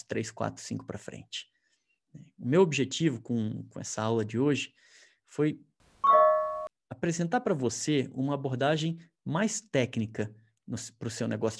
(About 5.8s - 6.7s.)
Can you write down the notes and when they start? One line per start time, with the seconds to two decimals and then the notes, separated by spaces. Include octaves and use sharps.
6.04 C#6
6.07 E6
6.10 F5
6.13 D#5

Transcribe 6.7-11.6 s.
apresentar para você uma abordagem mais técnica para o seu negócio